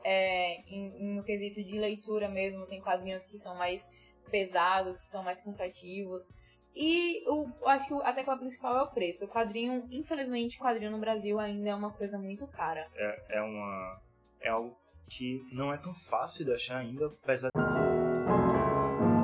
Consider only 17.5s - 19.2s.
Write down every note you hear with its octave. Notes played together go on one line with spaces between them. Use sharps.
E1 C#2 B2 F6
E1 F#4 E5
C2 F2 F#3 A3 G#5 C6
C#2 E5
D#2 G#2 F3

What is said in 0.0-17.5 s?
é, em, no quesito de leitura mesmo, tem quadrinhos que são mais pesados, que são mais cansativos. E o, acho que a tecla principal é o preço. O quadrinho, infelizmente, quadrinho no Brasil ainda é uma coisa muito cara. É, é uma. É algo que não é tão fácil de achar ainda, apesar